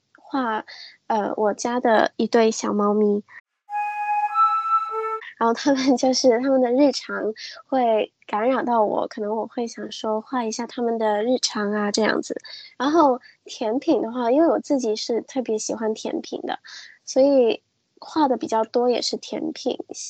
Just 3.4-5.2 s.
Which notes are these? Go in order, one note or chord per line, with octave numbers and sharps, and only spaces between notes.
G#5
E6
A4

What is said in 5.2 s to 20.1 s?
然后他们 就是他们的日常会感染到我，可能我会想说画一下他们的日常啊这样子。然后甜品的话，因为我自己是特别喜欢甜品的，所以。画的比较多也是甜品，